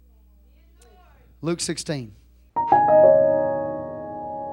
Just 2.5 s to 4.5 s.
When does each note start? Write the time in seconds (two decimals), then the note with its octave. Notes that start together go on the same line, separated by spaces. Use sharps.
2.56 A#5
2.72 G#5
2.88 D#5
3.03 C#5